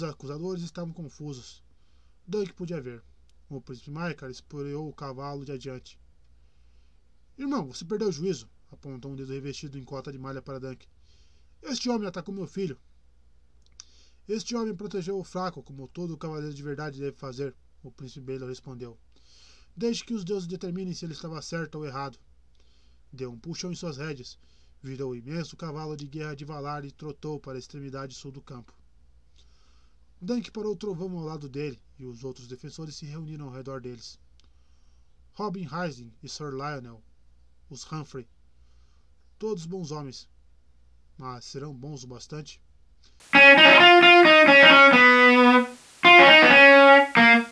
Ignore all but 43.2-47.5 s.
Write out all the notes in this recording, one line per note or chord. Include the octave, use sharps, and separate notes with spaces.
C#4
D#4
C#4
D#4
F4
F4
D#4
C#4
D#4
C#4
B3
F4
C#4
D#4
B3
C#4
A#3